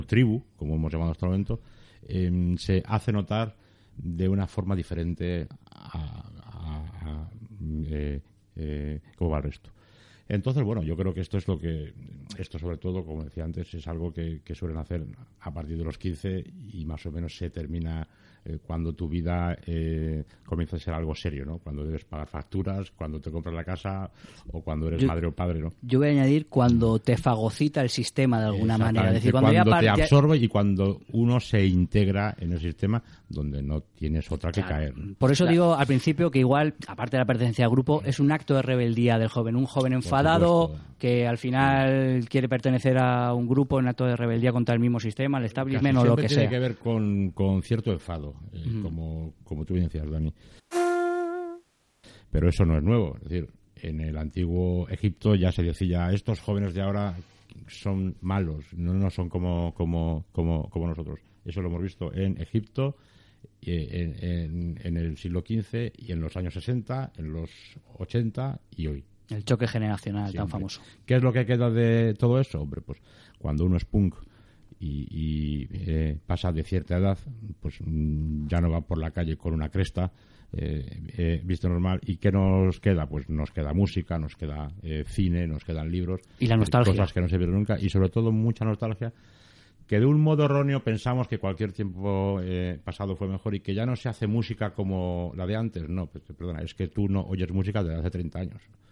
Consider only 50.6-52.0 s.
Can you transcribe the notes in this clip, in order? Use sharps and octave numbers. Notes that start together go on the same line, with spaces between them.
F4